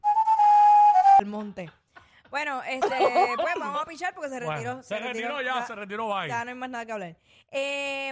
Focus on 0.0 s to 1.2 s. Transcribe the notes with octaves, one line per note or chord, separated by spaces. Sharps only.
G#5
A5
A5
G#5
F#5
G5